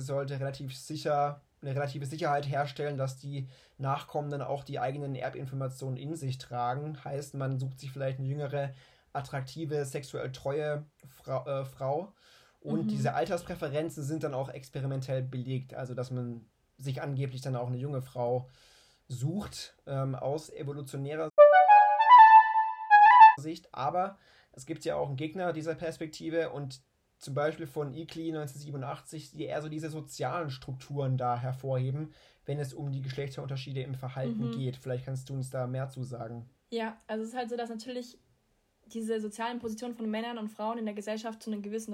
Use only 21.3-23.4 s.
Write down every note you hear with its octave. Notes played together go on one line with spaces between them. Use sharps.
D5
F#5
G#5
A5
B5
A5
G#5
G#5
A5
B5
A5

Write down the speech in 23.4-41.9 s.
Sicht. Aber es gibt ja auch einen Gegner dieser Perspektive und zum Beispiel von Ikli 1987, die eher so diese sozialen Strukturen da hervorheben, wenn es um die Geschlechterunterschiede im Verhalten mhm. geht. Vielleicht kannst du uns da mehr zu sagen. Ja, also es ist halt so, dass natürlich diese sozialen Positionen von Männern und Frauen in der Gesellschaft zu einer gewissen